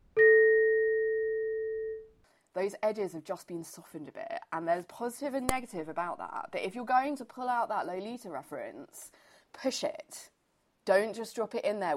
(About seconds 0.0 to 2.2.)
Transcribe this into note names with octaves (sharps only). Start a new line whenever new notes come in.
A4 A#6